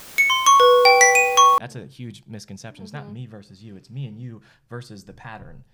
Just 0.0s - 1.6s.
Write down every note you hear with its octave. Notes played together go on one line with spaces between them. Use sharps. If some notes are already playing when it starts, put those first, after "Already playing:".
C#7
C6
C#6
B4
G5
B6
D#7
C#6